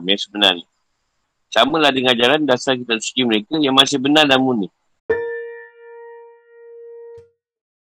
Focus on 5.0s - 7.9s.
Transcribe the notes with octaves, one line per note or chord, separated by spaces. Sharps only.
A#4 A6